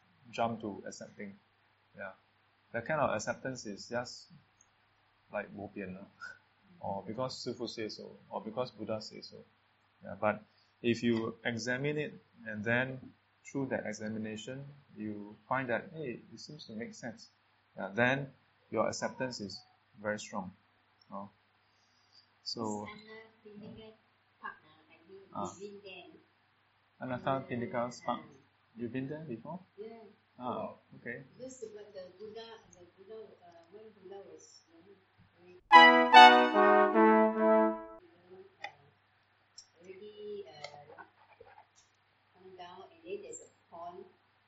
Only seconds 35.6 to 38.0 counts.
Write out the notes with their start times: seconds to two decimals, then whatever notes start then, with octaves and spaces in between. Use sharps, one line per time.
35.72 B3 E4 G#5 B5
36.13 B3 D#4 F#4 F#5 A5
36.54 G#3 D#4 F#4
36.95 A3 E4
37.36 A3 E4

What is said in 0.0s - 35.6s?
jump to accepting. Yeah, that kind of acceptance is just like bo or because Sifu says so, or because Buddha says so. Yeah, but if you examine it and then through that examination you find that hey, it seems to make sense. Then your acceptance is very strong. Oh. So. Ah. Anathapindika's park. You've been there before? Yeah. Ah, okay. This is what the Buddha, the Buddha, uh, when Buddha was young,